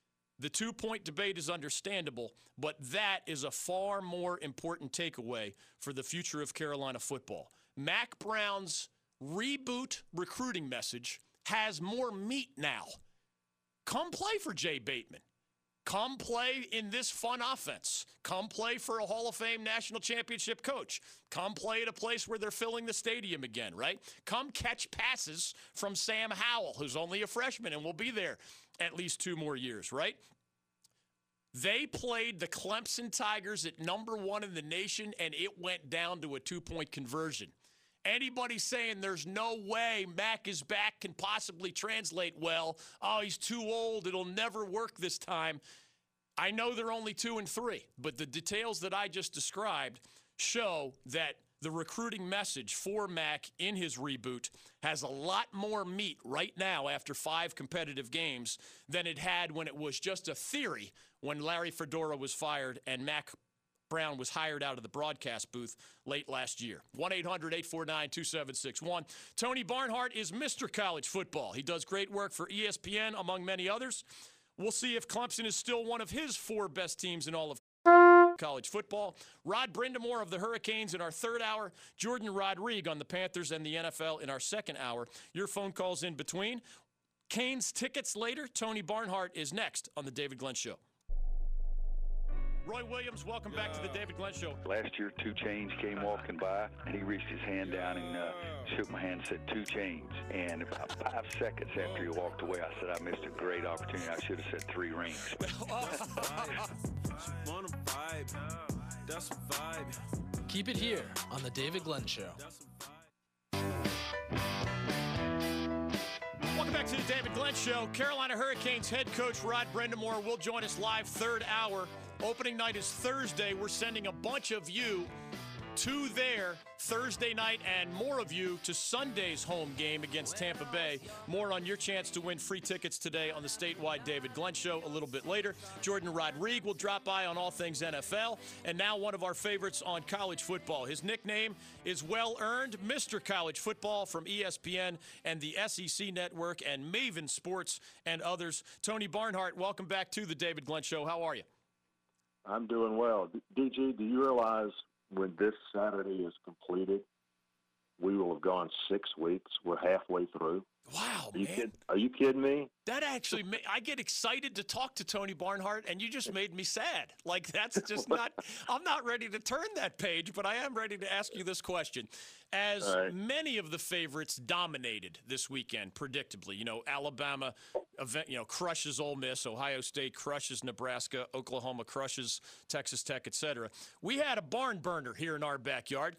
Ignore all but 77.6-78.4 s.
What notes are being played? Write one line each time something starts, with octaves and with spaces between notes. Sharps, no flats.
F4